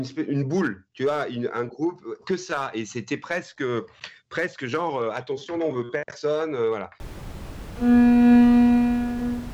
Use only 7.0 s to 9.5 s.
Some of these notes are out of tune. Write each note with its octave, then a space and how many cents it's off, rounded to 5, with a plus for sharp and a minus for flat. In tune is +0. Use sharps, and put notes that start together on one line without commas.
B3 -40